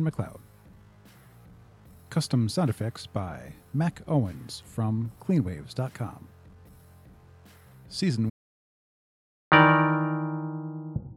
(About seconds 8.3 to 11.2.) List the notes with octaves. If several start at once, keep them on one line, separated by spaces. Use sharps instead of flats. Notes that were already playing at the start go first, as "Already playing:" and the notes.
D#3 E3 A#4 D5